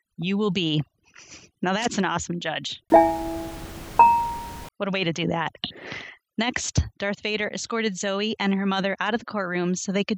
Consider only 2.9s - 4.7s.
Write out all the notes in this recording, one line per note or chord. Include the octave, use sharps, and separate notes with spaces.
E4 E5 G#5
A#5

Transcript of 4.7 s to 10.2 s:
What a way to do that. Next, Darth Vader escorted Zoe and her mother out of the courtroom so they could